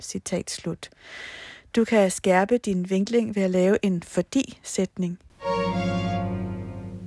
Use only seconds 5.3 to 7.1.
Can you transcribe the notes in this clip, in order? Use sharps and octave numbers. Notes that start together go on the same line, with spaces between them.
G#1 F#2 F3 A#4 C#5
C#5 F5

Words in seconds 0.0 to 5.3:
citat slut. Du kan skærpe din vinkling ved at lave en fordi-sætning.